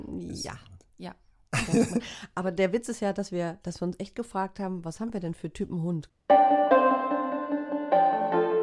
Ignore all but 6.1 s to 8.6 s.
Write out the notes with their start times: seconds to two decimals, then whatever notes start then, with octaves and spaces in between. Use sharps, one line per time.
6.30 D4 D5 G5
6.50 D4
6.71 C4 C5 F5
6.91 C4
7.11 D4
7.32 D4
7.51 D4
7.72 D4
7.92 F3 D5 G5
8.13 A3
8.32 F3 F4 A4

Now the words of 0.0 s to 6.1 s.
Ja. Ja. Aber der Witz ist ja, dass wir, dass wir uns echt gefragt haben, was haben wir denn für Typen Hund?